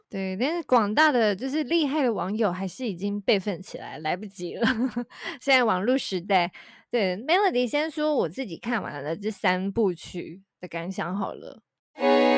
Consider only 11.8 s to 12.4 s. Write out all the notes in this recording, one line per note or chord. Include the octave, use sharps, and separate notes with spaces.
B3 D#4 G#4 C#5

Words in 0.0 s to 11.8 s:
对，但是广大的就是厉害的网友还是已经备份起来，来不及了。现在网络时代，对 Melody 先说我自己看完了这三部曲的感想好了，